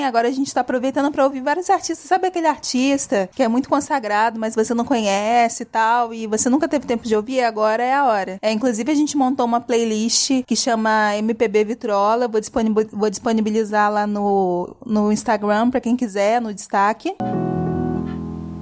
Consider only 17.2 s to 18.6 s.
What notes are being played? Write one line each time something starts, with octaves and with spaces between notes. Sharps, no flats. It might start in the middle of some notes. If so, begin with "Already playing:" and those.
Already playing: B1 G#3 C#5 F#5
E3 F#4
E2
F#4
E2
G#3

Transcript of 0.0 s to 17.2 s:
Agora a gente tá aproveitando para ouvir vários artistas. Sabe aquele artista que é muito consagrado, mas você não conhece e tal, e você nunca teve tempo de ouvir? Agora é a hora. É, inclusive, a gente montou uma playlist que chama MPB Vitrola. Vou, vou disponibilizar lá no, no Instagram para quem quiser, no destaque.